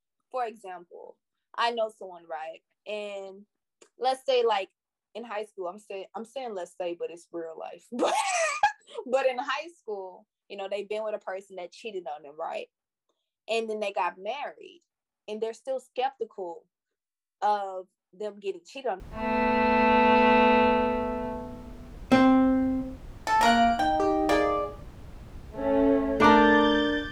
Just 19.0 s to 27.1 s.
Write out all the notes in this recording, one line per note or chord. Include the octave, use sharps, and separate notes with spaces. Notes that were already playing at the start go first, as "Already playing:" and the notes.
A3 B3
C4
A4
C#3 A#3 A#4 F#6 D7
D#4 G5
G4
A#3 G#4 D5
A3 C#4
A3 D4 A#4 D6 G6 A6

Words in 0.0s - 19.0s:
for example, I know someone, right? And let's say like in high school, I'm saying I'm saying let's say, but it's real life. But but in high school, you know, they've been with a person that cheated on them, right? And then they got married and they're still skeptical of them getting cheated on.